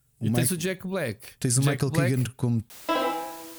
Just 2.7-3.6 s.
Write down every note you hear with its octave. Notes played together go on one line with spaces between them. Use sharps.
E4
C4
E3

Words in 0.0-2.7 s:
o e Mike, tens o Jack Black. Tens o Jack Michael Black. Keegan como